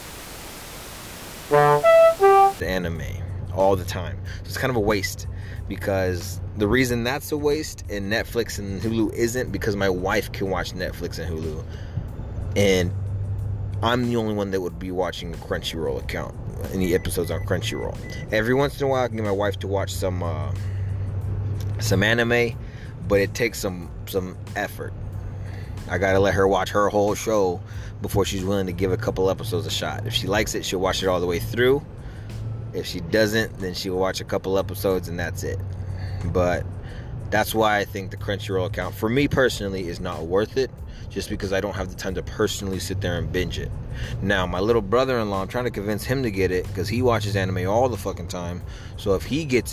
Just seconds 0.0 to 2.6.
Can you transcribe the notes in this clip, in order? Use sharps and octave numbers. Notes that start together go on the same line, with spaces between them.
D3
E5
G4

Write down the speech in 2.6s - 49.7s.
anime all the time. So it's kind of a waste because the reason that's a waste and Netflix and Hulu isn't because my wife can watch Netflix and Hulu and I'm the only one that would be watching the Crunchyroll account, any episodes on Crunchyroll. Every once in a while, I can get my wife to watch some uh, some anime, but it takes some some effort. I gotta let her watch her whole show before she's willing to give a couple episodes a shot. If she likes it, she'll watch it all the way through. If she doesn't, then she'll watch a couple episodes and that's it. But that's why I think the Crunchyroll account, for me personally, is not worth it. Just because I don't have the time to personally sit there and binge it. Now, my little brother-in-law, I'm trying to convince him to get it because he watches anime all the fucking time. So if he gets